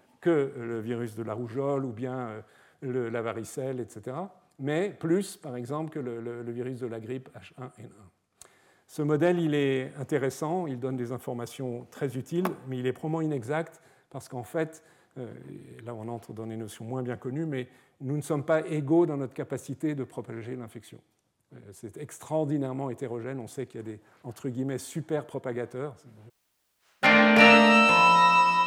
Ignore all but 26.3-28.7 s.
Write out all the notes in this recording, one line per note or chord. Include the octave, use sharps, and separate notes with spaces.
A3 C4 D4 F4 A#4 F5 G5
A#3 D4 D#5 E5 G5 A#5 E6
F3 B5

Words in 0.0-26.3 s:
que le virus de la rougeole ou bien euh, la varicelle, etc mais plus, par exemple, que le, virus de la grippe H1N1. Ce modèle, il est intéressant, il donne des informations très utiles, mais il est probablement inexact parce qu'en fait, euh, là on entre dans des notions moins bien connues, mais nous ne sommes pas égaux dans notre capacité de propager l'infection. Euh, c'est extraordinairement hétérogène. On sait qu'il y a des, entre guillemets, super propagateurs,